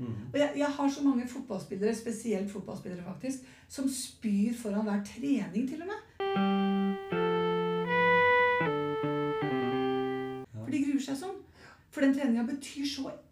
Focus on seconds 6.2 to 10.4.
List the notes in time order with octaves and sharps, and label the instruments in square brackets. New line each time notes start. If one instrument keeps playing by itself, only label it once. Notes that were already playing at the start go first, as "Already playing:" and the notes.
Already playing: [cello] G4
[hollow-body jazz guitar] G3
[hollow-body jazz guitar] F3 [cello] A4
[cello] B4
[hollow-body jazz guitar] E3
[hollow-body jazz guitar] D3 [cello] A4
[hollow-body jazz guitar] D3
[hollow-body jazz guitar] D3 [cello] G4
[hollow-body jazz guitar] C3
B2
C3